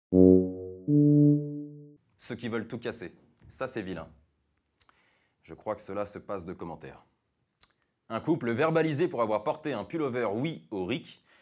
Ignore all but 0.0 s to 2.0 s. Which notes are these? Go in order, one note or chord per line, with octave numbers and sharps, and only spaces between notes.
F#2
D3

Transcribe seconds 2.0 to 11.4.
ceux qui veulent tout casser. Ça c'est vilain. Je crois que cela se passe de commentaires. Un couple verbalisé pour avoir porté un pullover oui au RIC.